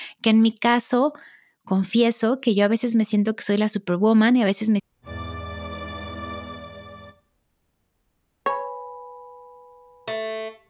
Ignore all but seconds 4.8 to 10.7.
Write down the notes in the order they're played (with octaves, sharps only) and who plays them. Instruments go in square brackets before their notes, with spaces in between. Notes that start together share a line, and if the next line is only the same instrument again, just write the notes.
[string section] E2 G#2 D5 D6 A6
[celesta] B4 G#5 B5 [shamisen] C#5
[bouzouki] A3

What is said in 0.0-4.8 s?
que en mi caso confieso que yo a veces me siento que soy la superwoman y a veces me